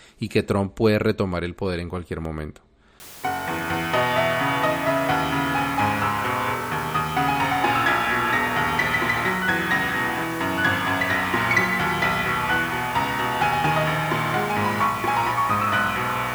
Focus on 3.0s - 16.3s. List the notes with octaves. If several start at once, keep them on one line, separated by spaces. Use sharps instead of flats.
F#1 F#5
E2
E2
B2 D#5
E2 E5
C#3
E2 D#5
C#3 E5
D#2 F#5
C#3
A#1 G#5
G#2 G#5
C#2 E6
B2
E1
D#2
D#2 D#6
C#3 F#5
G#5
A#1 A#5
F#5
A#2 G#5
E6
B1 G#6
B2
E1 A#6
D#2
A#1 B6
B6
A#2
B6
F#3 A#6
F#6
E2 G#6
C#2 A#6
B2
E3
F#2
F#6
G#1 G#6
F#2
B6
B1 A#6
A#2
C#7
F#3 B6
D#2
B1 B6
B2
E2 F#6
B2
C#2 A#5
B2
D#2 G#5
G#5
D#3 G#5
D#5
A#1
A#2
G#3 F#5
G#5
G#2
B5
B1 C#6
A#2 G#5
A#5
A#1 B5
C#6
G#2 D#6
E6
B1 F#6
B2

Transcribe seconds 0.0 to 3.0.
y que Trump puede retomar el poder en cualquier momento.